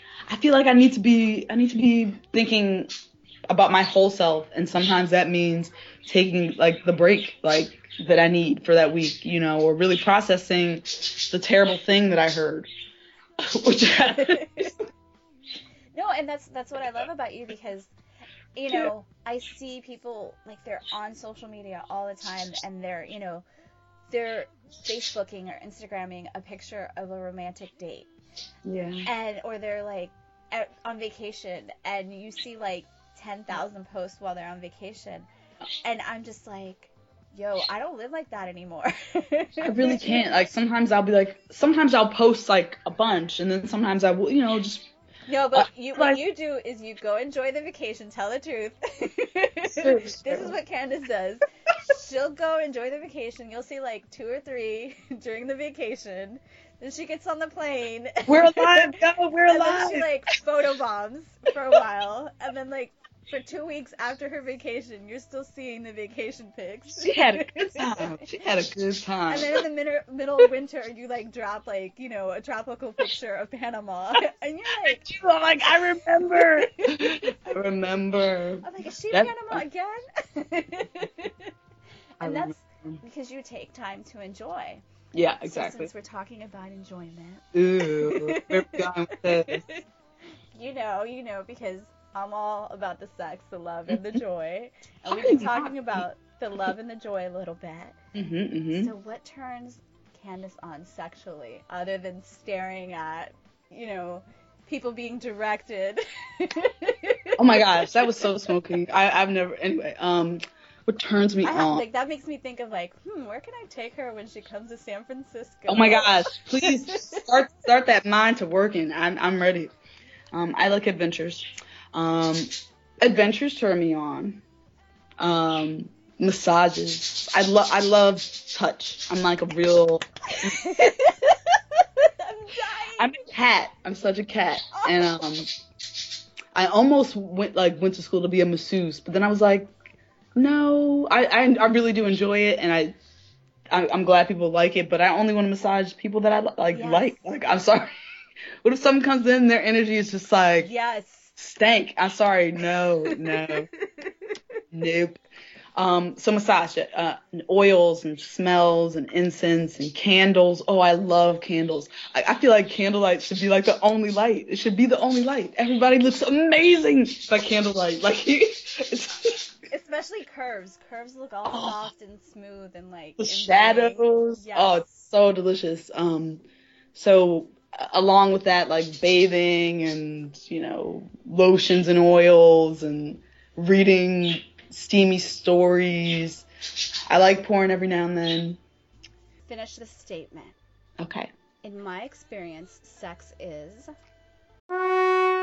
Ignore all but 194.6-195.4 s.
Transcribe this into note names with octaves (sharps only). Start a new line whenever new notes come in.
F#4